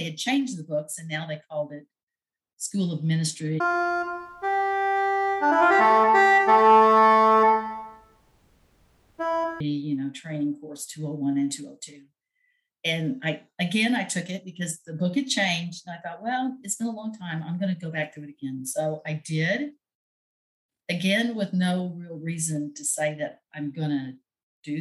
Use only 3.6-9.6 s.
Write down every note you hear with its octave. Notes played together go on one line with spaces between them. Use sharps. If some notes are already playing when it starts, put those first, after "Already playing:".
Already playing: F4
G4
D4
E4
F4
G4
A3 A4
G4
A3 A4
E4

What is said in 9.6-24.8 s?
you know, training course 201 and 202. And I again I took it because the book had changed. And I thought, well, it's been a long time. I'm going to go back to it again. So I did. Again, with no real reason to say that I'm going to do